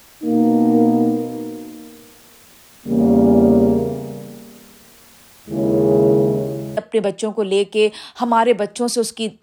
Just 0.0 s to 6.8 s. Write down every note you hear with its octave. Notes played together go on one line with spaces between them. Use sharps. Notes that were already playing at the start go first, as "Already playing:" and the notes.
B2 A#3 D#4
E2 C#3 G3 A#3
D#2 C#3 G#3 C#4 E4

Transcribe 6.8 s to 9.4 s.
اپنے بچوں کو لے کے، ہمارے بچوں سے اس کی،